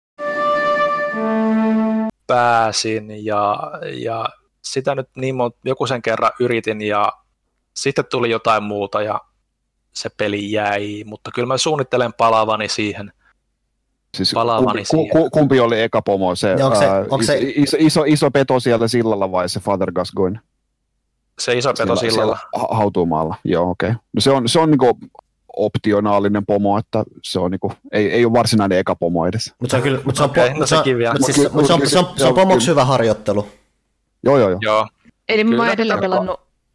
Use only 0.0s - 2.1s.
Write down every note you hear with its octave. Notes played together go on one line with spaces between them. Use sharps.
D5
A3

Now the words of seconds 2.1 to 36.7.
pääsin ja, ja sitä nyt niin monta, joku sen kerran yritin ja sitten tuli jotain muuta ja se peli jäi, mutta kyllä mä suunnittelen palavani siihen. Siis kumpi, ku, kumpi oli eka pomo? Se, onko se, ää, onko se... Iso, iso, iso peto siellä sillalla vai se Father Gascoigne? Se iso peto siellä, sillalla. Siellä hautuumaalla, joo okei. Okay. No se on, se on niinku optionaalinen pomo, että se on niinku, ei, ei ole varsinainen eka pomo edes. Mutta se on kyllä, mutta se on, okay, po- no se, mutta siis, mut se on, se on, se on pomoksi hyvä harjoittelu. Joo, joo, joo. joo. Eli kyllä, mä oon edelleen pelannut,